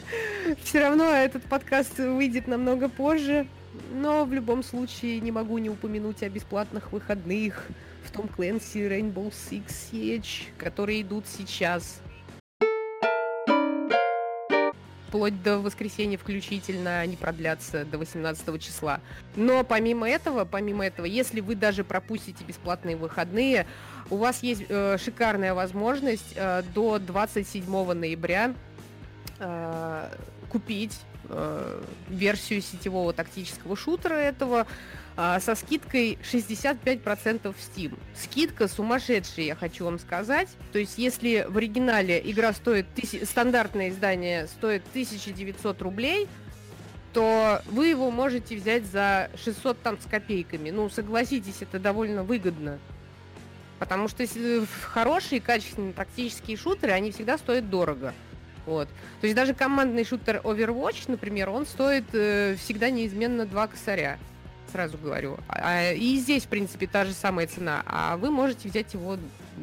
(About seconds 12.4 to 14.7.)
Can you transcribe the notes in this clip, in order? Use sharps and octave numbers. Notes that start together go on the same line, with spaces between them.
A4
A#4 E5 A5
C#4 D#4 D5 B5
A#4 C5 C#5 F5
D4 G4 A#4 D5